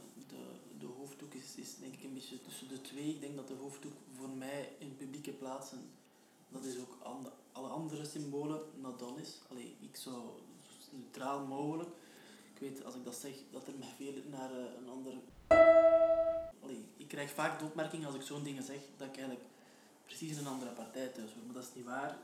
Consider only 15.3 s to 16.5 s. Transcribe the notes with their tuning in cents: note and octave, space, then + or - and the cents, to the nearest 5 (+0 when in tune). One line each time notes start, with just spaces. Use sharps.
E4 -30 E5 +0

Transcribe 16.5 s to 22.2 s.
Allee, ik krijg vaak de opmerking als ik zo'n dingen zeg, dat ik eigenlijk precies in een andere partij thuis hoor. Maar dat is niet waar.